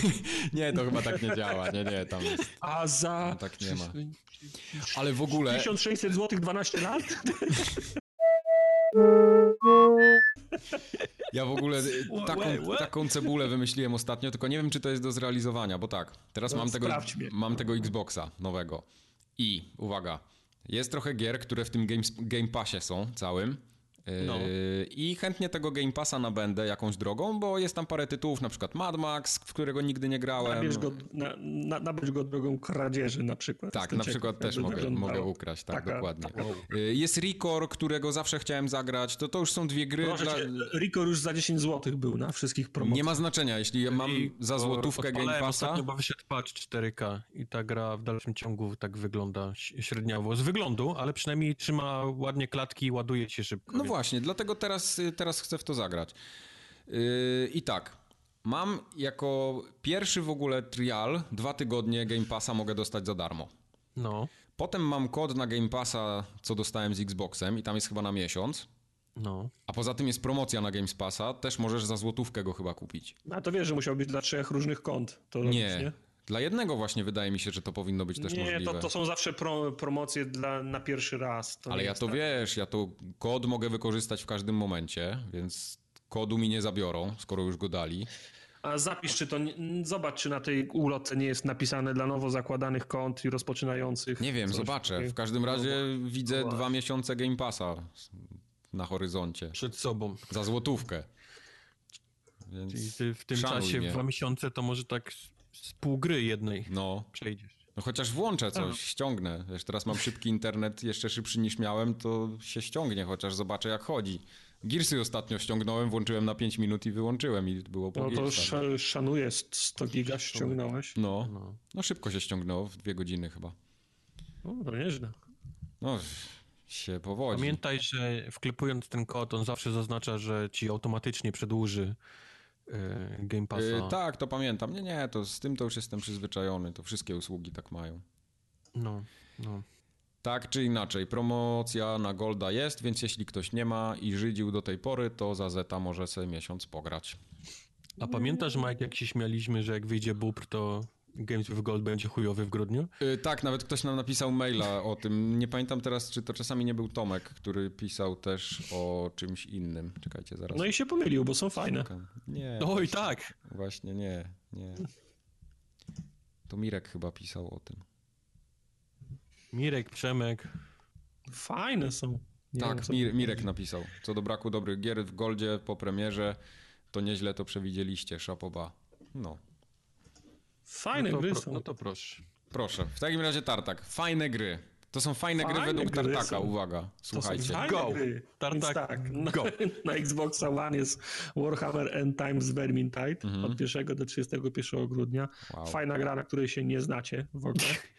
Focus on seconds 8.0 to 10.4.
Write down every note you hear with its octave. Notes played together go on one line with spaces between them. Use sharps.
E5
E5
G#3 A4
A#3 C#6
A6